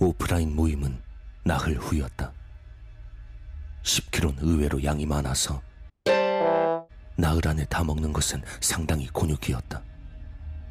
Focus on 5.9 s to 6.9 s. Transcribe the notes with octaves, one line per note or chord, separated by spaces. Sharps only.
G3 C5 A5
E3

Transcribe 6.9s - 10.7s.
나흘 안에 다 먹는 것은 상당히 곤욕이었다.